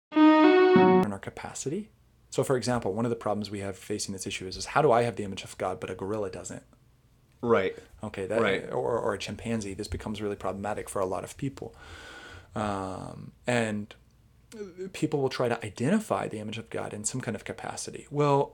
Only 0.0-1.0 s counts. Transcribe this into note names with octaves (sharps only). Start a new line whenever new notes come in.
D#4
F#4
F#3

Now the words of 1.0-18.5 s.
in our capacity? So, for example, one of the problems we have facing this issue is, is how do I have the image of God but a gorilla doesn't? Right. Okay, that Right. or or a chimpanzee. This becomes really problematic for a lot of people, um, and people will try to identify the image of God in some kind of capacity. Well,